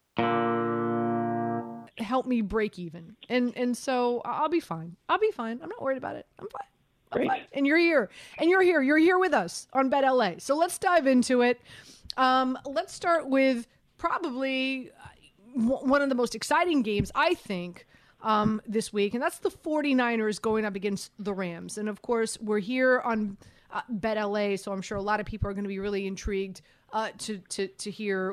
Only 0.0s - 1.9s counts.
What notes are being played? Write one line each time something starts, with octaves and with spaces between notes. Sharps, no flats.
A#2 D3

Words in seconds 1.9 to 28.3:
help me break even. And and so I'll be fine. I'll be fine. I'm not worried about it. I'm fine. Great. And you're here. And you're here. You're here with us on Bet LA. So let's dive into it. Um, let's start with probably uh, one of the most exciting games, I think, um, this week. And that's the 49ers going up against the Rams. And of course, we're here on uh, Bet LA. So I'm sure a lot of people are going to be really intrigued uh, to, to, to hear